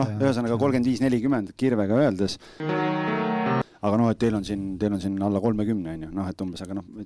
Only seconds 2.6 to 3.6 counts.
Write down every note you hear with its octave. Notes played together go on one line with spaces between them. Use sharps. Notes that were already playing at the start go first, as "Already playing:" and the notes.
Already playing: D#3
F#3
A3
C3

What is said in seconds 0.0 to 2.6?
noh, ühesõnaga kolmkümmend viis, nelikümmend kirvega öeldes,